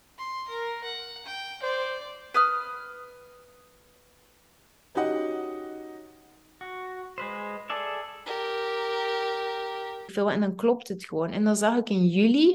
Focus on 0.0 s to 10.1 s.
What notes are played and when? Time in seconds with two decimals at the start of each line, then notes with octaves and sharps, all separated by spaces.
0.18 C6
0.49 A#4
0.84 F#5
1.26 G5
1.62 C5 D5
2.34 B4 D#6 F6
4.95 C#4 D#4 F#4 G4 D#5 F#5
6.61 F#4
7.18 G#3 B4 C5
7.70 G#4 A4 D5 E5
8.26 G4 A#4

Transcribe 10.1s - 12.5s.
veel. En dan klopt het gewoon. En dan zag ik in juli